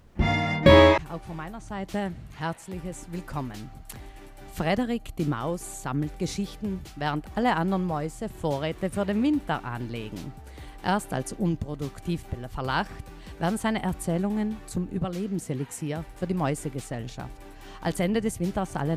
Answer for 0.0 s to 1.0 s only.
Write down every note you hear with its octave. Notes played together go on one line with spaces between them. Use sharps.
G2 D#3 A#3 F5
E2 D#4 E4 G#4 C#5